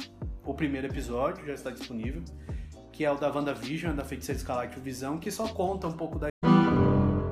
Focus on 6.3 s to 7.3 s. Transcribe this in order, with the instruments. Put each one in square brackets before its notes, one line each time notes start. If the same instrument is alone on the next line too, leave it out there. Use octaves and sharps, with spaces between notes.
[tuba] E3 [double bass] G3 B3
[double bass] F1 [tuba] G2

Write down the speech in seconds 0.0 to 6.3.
o primeiro episódio, já está disponível, que é o da WandaVision, da Feiticeira Escarlate Visão, que só conta um pouco da